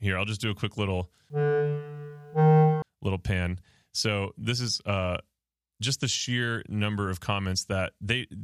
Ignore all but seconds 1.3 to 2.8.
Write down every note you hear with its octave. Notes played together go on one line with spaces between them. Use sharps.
D3
D#3